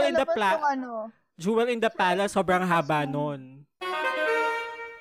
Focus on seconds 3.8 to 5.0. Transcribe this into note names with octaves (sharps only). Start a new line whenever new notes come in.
F#4
D#4
C5
D#4
A#4